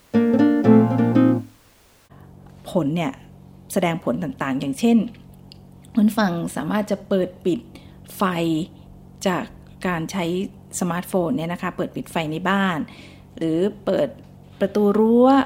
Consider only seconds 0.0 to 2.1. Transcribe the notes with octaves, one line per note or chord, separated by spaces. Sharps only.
A#3 D4
C4
A#3 D4
A#2 F3 A3 C4
C4
A#3 D4
C4 D#4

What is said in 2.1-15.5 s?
ผลเนี่ยแสดงผลต่างๆ อย่างเช่นคุณผู้ฟังสามารถจะเปิดปิดไฟจากการใช้สมาร์ทโฟนเนี่ยนะคะเปิดปิดไฟในบ้านหรือเปิดประตูรั้ว